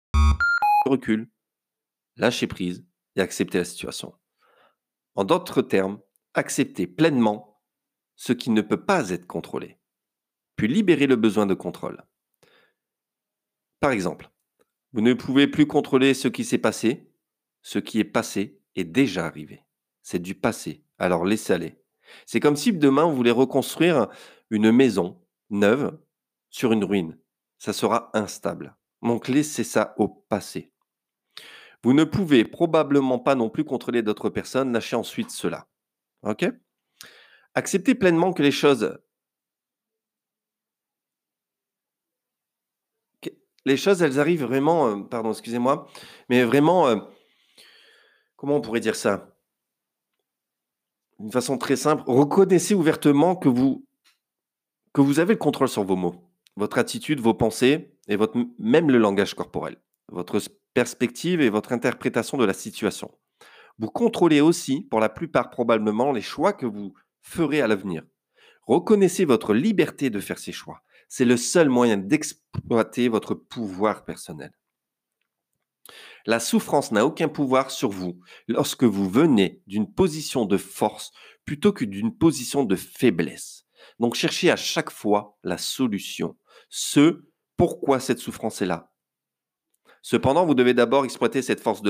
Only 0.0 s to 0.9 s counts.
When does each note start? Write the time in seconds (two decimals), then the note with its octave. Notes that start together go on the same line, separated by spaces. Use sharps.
0.14 D2
0.40 F6
0.62 G#5